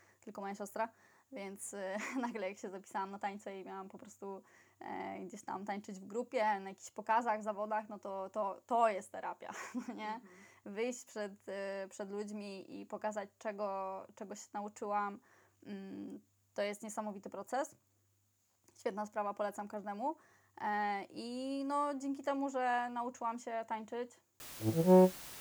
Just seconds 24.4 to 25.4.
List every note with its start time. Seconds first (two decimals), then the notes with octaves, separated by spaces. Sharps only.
24.62 A2
24.73 E3
24.84 F#3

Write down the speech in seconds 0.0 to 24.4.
tylko moja siostra, więc nagle jak się zapisałam na tańce i miałam po prostu gdzieś tam tańczyć w grupie, na jakichś pokazach, zawodach, no to, to, to jest terapia, no nie? Wyjść przed, y, przed ludźmi i pokazać, czego, czego się nauczyłam, mm, to jest niesamowity proces. Świetna sprawa, polecam każdemu. E, I no, dzięki temu, że nauczyłam się tańczyć